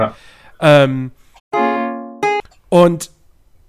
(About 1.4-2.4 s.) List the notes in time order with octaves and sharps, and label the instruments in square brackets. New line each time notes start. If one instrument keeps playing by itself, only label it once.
[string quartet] A#3 C#4 F4 [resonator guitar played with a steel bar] G#4
[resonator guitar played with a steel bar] G#4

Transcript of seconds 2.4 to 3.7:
und